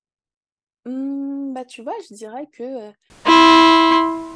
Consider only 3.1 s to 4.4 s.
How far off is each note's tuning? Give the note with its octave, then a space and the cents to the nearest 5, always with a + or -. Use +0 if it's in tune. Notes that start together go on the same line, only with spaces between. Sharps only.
E4 -10 C6 +10